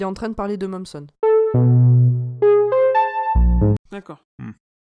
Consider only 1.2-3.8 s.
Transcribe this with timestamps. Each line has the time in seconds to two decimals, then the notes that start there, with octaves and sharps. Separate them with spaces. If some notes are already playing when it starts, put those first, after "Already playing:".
1.23 A4
1.54 B2
2.42 G#4
2.72 C5
2.95 A5
3.35 A#1
3.61 G#2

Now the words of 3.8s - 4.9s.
D'accord. Hmm.